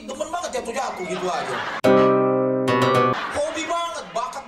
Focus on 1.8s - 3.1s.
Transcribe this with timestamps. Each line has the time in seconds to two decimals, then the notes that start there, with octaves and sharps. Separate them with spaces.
1.84 C3 G3 C4 D#4
2.68 B2
2.82 C3
2.95 B2